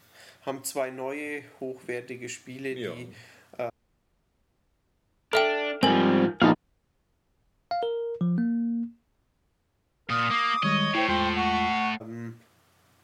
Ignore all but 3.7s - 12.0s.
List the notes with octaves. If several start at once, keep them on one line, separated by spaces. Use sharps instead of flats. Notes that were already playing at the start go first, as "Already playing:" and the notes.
D4 A4 E5 G5 F6
G#2 F3 G3 C4 A#4 G#5
A#1 B3 D#4 G#4 F5 A5
F5
A#4
F3
A#3
A#2 A#4 D#6
A#3 D6
D#3 G3 G#3 C#5 D#5
A2 E4 C5 G5
E2 G#3 F4 C5 G5
F#5 C#6